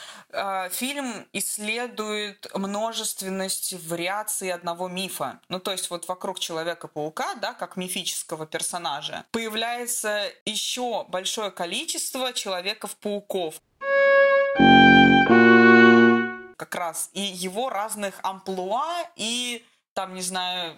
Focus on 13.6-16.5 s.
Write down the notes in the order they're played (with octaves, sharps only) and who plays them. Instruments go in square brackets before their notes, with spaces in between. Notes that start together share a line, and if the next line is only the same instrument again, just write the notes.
[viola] C#5
[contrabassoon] F#1 [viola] G5
[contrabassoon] A#2 [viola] F#4